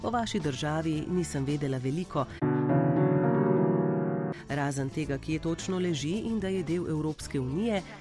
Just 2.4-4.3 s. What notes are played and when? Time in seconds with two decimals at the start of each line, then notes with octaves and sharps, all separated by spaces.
2.42 B2 D3
2.69 C#3 E3
2.96 D3 F#3
3.23 A#3
3.34 G3
3.46 F#3
3.56 E3 G3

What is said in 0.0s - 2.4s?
O vaši državi nisem vedela veliko,